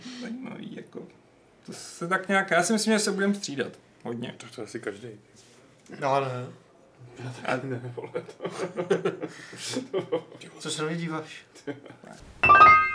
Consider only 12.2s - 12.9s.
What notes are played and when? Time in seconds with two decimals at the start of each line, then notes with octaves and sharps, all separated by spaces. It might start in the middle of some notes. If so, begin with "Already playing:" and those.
12.43 E7
12.49 D6
12.55 G6
12.60 D#6
12.66 C7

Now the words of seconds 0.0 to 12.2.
zajímavý, jako. To se tak nějak, já si myslím, že se budeme střídat. Hodně. To, to asi každý. No, ne. A Ne, vole, to. Co se na mě díváš?